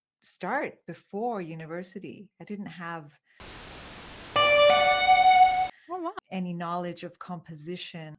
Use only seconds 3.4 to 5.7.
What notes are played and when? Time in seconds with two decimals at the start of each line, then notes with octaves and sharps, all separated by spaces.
4.36 D5
4.70 F#5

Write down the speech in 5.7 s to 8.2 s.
oh, wow. any knowledge of composition.